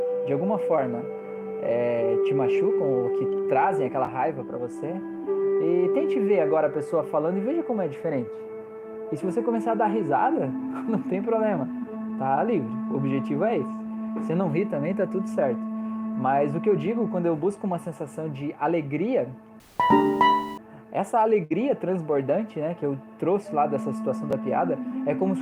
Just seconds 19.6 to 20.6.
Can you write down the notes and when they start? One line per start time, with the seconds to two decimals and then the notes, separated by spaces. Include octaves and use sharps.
19.80 B5
19.90 A3 D4 G4 A#5
20.21 B5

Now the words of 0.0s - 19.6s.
de alguma forma, é, te machucam ou que trazem aquela raiva para você. E tente ver agora a pessoa falando e veja como é diferente. E se você começar a dar risada, não tem problema. Tá livre. O objetivo é esse. Se não rir também, tá tudo certo. Mas o que eu digo quando eu busco uma sensação de alegria,